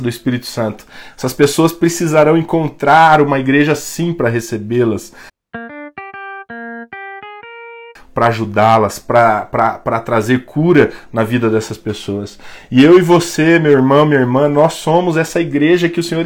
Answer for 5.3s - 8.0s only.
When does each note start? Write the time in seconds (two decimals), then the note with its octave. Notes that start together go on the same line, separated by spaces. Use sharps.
5.54 A#3
5.69 D4
5.98 G4
6.14 G4
6.50 A#3
6.93 G4
7.23 G#4
7.43 A#4